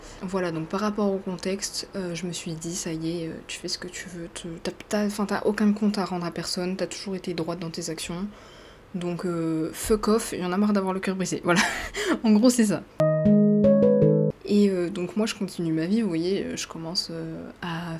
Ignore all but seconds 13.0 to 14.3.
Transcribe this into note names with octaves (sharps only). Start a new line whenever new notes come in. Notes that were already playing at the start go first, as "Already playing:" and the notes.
Already playing: D#3 D#5
G#3
G#3 C#5
B4
D#3 A4